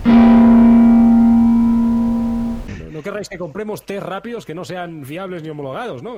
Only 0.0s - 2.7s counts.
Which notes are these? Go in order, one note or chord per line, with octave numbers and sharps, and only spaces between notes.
A#3 C4 E4 G4